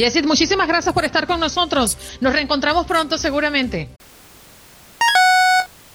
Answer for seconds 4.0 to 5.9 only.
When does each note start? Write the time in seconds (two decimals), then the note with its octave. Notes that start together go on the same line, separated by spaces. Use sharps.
5.01 A#5
5.08 G#6
5.15 F#5